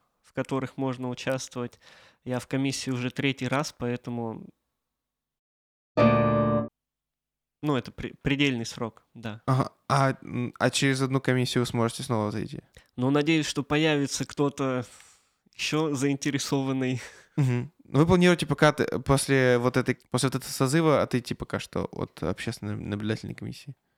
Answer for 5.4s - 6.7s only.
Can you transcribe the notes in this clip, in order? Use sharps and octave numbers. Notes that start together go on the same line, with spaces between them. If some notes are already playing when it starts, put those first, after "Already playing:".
D2 A#2 D3 A3 D4 D#5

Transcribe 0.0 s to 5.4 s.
в которых можно участвовать. Я в комиссии уже третий раз, поэтому